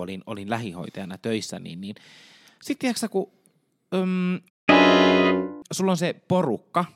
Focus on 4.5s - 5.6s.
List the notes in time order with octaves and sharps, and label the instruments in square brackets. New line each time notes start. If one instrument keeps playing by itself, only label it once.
[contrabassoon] F#2 [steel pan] D4 G#5 [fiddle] F4 B4 [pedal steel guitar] G#4 D#5 E5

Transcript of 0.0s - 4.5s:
olin, olin lähihoitajana töissä, niin, niin sitten tiedätkö, kun öm,